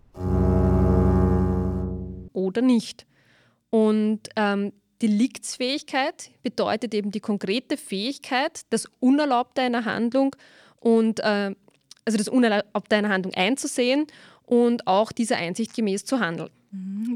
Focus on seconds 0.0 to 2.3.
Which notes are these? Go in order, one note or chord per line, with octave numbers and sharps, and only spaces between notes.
C2 F#2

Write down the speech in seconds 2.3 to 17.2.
oder nicht. Und ähm, Deliktsfähigkeit bedeutet eben die konkrete Fähigkeit, das Unerlaubte einer Handlung und äh, also das Unerlaubte einer Handlung einzusehen und auch dieser Einsicht gemäß zu handeln. Mhm,